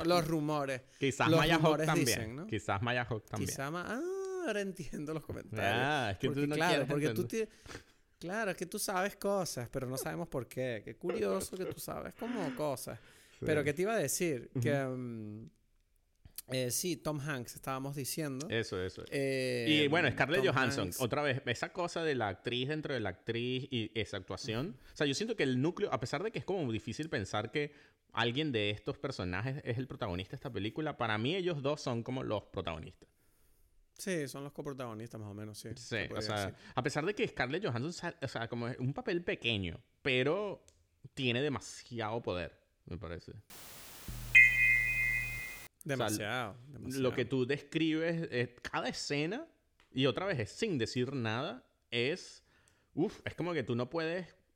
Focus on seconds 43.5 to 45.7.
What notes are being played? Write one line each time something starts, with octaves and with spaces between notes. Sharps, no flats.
D#1
B6 C7 D#7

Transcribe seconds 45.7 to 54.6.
O sea, Demasiado, demasiado. Lo que tú describes, es- cada escena, y otra vez es sin decir nada, es. Uf, es como que tú no puedes.